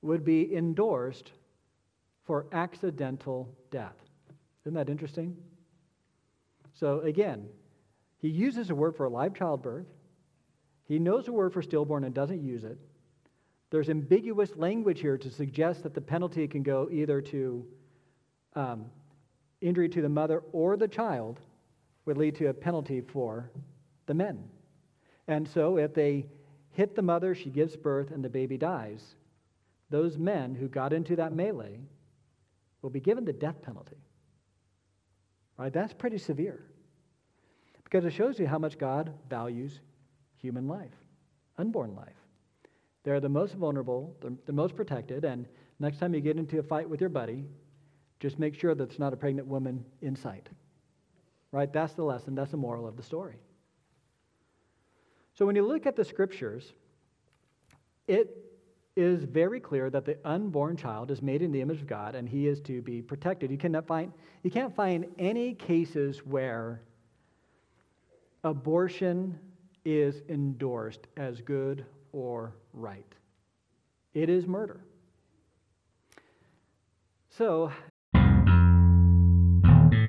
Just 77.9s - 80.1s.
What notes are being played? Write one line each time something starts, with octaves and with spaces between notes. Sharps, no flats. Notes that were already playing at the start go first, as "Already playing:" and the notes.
C2 F2 G#2
F2
D#1 E2
A2